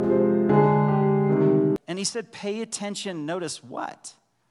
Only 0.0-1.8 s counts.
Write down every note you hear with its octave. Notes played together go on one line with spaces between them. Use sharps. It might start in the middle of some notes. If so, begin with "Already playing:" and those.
Already playing: C3 F3 G#3
C5
D3 G#3 G#4
G4
C3 D#3 G3